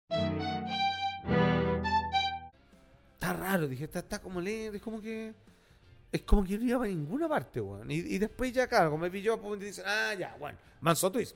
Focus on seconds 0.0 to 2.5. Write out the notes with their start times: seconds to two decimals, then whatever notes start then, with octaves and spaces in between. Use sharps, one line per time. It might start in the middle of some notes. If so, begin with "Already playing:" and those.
0.11 F#2 D#3 A3 E5
0.40 F#5
0.69 G5
1.27 E2 B2 G3 B3
1.84 A5
2.13 G5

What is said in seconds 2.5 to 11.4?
Está raro, dije, está, está como lento, es como que. Es como que no iba a ninguna parte, weón. Y, y después ya, claro, como me pilló, pues dicen, ah, ya, bueno, manso twist,